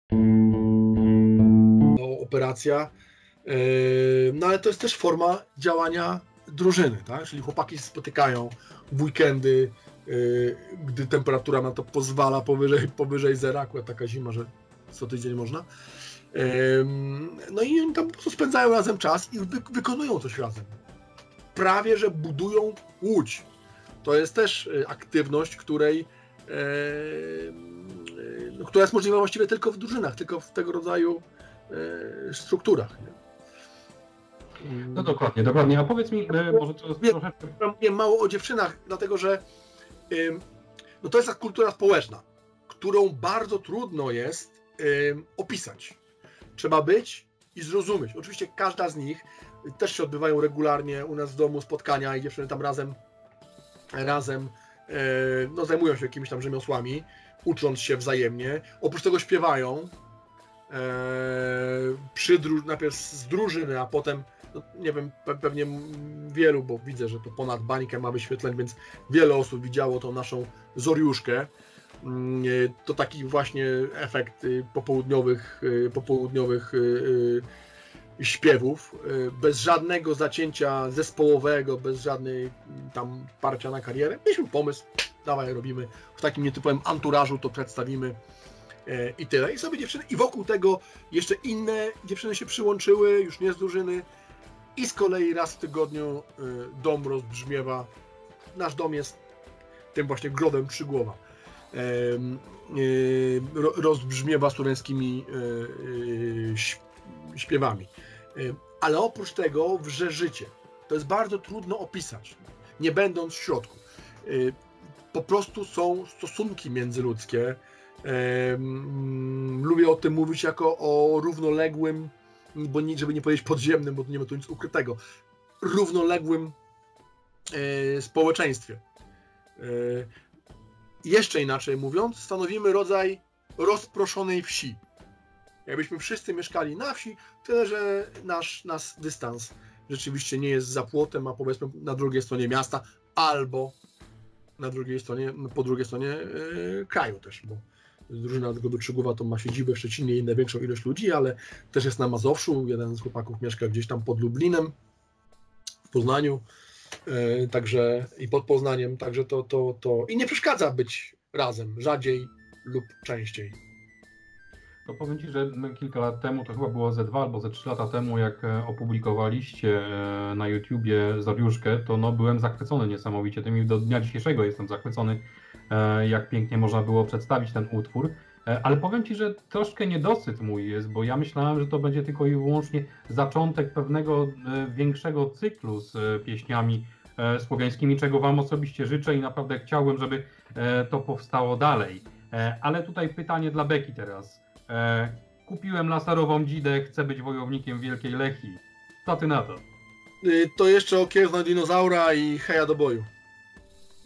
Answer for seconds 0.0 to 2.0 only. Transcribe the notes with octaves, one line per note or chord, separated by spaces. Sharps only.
A2
A2
A2
A2
D3